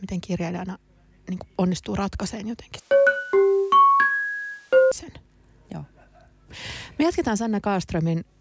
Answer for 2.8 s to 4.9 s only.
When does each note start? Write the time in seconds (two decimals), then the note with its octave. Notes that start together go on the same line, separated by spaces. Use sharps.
2.91 C#5
3.07 F#6
3.33 G4
3.72 C#6
4.00 G#6
4.73 C5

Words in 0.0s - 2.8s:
miten kirjailijana niin onnistuu ratkaiseen jotenkin